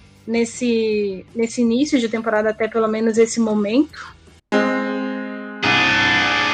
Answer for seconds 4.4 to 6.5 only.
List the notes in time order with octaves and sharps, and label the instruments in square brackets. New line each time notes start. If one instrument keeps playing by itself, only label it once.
[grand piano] G#3 C4
[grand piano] C2 [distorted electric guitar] D4 G#4